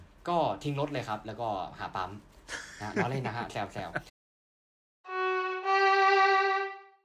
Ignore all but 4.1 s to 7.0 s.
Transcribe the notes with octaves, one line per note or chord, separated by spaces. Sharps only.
F#4
G4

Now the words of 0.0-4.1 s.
ก็ทิ้งรถเลยครับ แล้วก็หาปั๊มนะล้อเล่นนะฮะแซวแซว